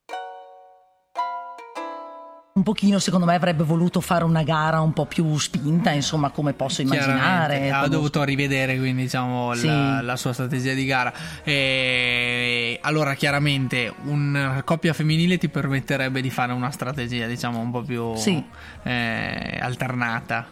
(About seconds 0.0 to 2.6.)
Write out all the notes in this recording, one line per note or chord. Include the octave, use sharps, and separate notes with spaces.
A#4 C#5 F#5
C4 F5 B5
A#4
E3 C4 D4 E4